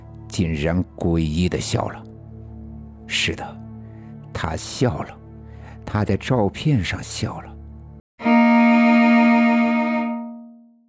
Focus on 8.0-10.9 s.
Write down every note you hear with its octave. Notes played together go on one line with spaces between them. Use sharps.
A#3 D#4